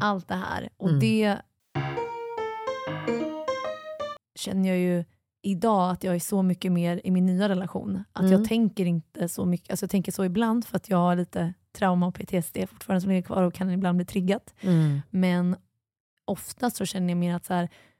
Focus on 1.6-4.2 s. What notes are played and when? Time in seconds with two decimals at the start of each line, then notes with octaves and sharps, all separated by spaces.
1.75 C#2
1.97 A#4
2.38 A4
2.67 C5
2.87 G#1
3.07 A#3
3.20 D#4
3.48 C5
3.64 D#5
4.00 D5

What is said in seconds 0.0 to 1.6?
Allt det här. Och Mm. det